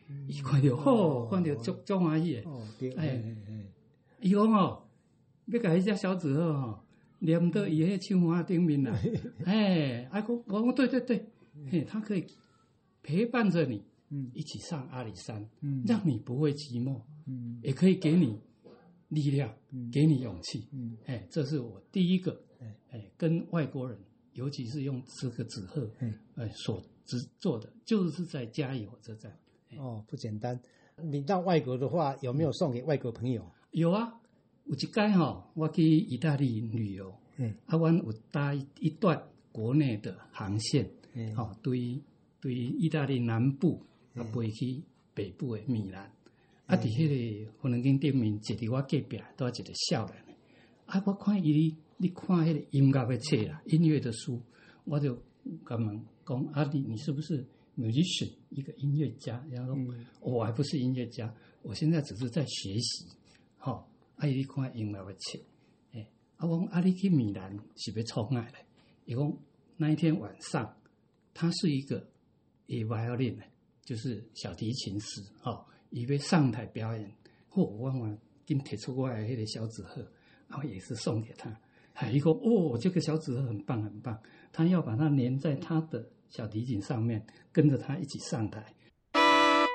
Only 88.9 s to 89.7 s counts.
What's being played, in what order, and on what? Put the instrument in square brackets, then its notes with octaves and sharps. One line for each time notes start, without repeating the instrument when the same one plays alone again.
[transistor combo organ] D4 E4 [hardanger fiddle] B4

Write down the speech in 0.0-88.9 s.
伊看到哦，看到足足欢喜诶。哦，对，哎哎哎伊讲吼，要甲迄只小纸鹤吼，连到伊迄青花顶面来，哎，阿公我讲对对对，嘿，它可以陪伴着你，嗯。一起上阿里山，嗯。让你不会寂寞，嗯。也可以给你力量，嗯。给你勇气，嗯。哎，这是我第一个哎，哎，跟外国人，尤其是用这个纸鹤，嗯哎，所制做的，就是在嘉义火车站。哦，不简单。你到外国的话，有没有送给外国朋友？有啊，有一届吼，我去意大利旅游，嗯。啊，我有搭一段国内的航线，嗯。好、对对，意大利南部啊飞去北部的米兰，啊，伫迄个飞机顶面坐伫我隔壁，都一个少年的，啊，我看伊咧咧看迄个音乐的册啦，音乐的书，我就甲问讲，啊，你你是不是 musician 一个音乐家？然后、嗯。我还不是音乐家，我现在只是在学习，吼、啊，伊咧看音乐的册，诶、啊，我讲啊，你去米兰是要创爱嘞？伊讲那一天晚上，他是一个 以 violin 的，就是小提琴师，哦，伊要上台表演，嚯、我我紧摕出我的迄个小纸鹤，然后也是送给他。还一个哦，这个小纸鹤很棒很棒，他要把它粘在他的小提琴上面，跟着他一起上台。